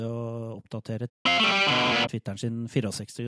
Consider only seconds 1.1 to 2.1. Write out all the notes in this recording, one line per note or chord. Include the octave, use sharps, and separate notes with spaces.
C4 F5
G3 A3
G3
B2 D3
A#2 B3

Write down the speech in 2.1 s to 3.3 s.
Twitteren sin 64